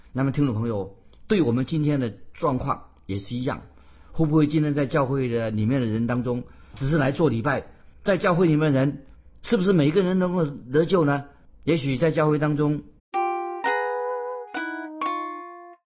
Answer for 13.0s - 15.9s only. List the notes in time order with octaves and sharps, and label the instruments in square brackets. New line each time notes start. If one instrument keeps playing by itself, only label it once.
[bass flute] F4 [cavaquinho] G4
[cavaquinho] G#4 F#5 A#5 [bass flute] B4
[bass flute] D#4 [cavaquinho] E4 F#5
[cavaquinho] F4 C#6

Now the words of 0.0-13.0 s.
那么，听众朋友，对我们今天的状况也是一样，会不会今天在教会的里面的人当中，只是来做礼拜，在教会里面的人，是不是每一个人能够得救呢？也许在教会当中。